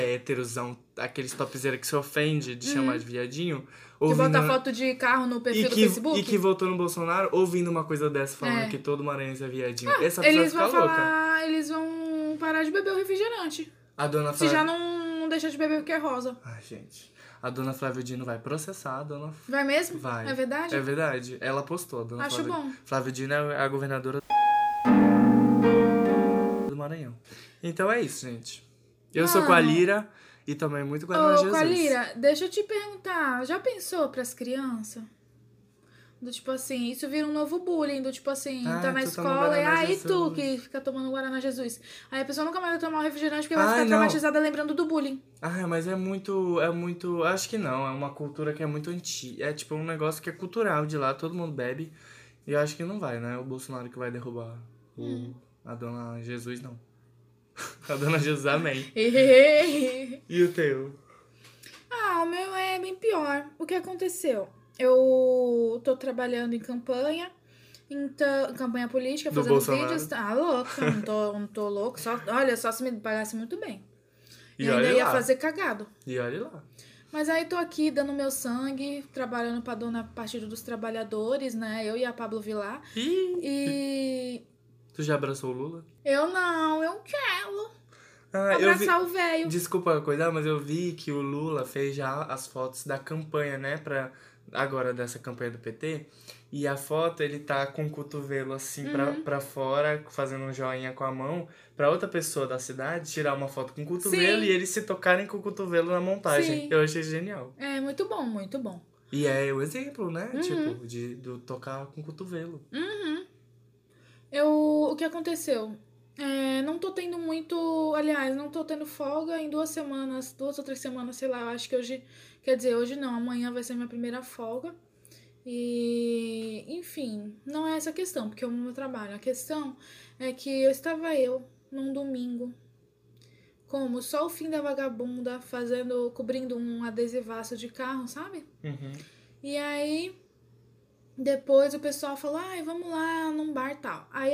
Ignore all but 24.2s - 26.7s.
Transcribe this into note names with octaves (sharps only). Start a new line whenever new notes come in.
G#5
B2 F3 G#3 A#3 D4
F3 A#4 D6
G3 C#4